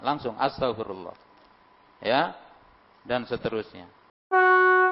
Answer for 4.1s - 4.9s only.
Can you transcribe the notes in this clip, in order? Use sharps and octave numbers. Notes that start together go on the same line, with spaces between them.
F#4